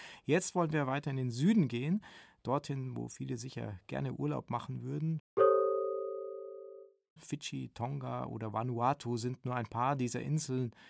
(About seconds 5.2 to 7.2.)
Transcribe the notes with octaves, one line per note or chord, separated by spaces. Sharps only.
G4 A4 C5 C#5 D#6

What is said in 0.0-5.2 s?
Jetzt wollen wir weiter in den Süden gehen dorthin, wo viele sicher gerne Urlaub machen würden.